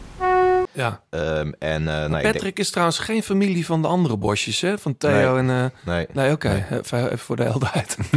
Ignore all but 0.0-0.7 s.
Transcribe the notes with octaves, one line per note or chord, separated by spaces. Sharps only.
F#4